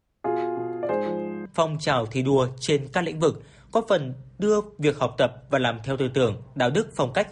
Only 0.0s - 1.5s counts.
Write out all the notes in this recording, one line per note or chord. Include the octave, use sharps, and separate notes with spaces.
B2 F4 G#4
B2
D5
G#2 G#4 C5
F3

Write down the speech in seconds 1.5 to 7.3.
phong trào thi đua trên các lĩnh vực, góp phần đưa việc học tập và làm theo tư tưởng, đạo đức phong cách